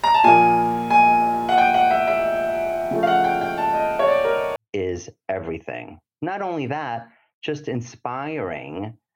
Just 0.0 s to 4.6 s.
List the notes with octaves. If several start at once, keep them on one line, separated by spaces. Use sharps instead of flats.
A#5
A5
A#2 F3 A#3 G#5
G#5
F#5
G5
F#5
E5
E5
C#3 F3 A3
F5
F#5
G5
G5
A5
D#5
C#5
D5
A#4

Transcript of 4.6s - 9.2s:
is everything. Not only that, just inspiring